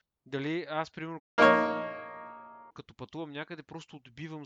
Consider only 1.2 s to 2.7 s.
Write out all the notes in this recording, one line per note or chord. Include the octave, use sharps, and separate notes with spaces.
A#3 D#4 A#4 C#5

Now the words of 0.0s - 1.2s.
дали аз, примерно,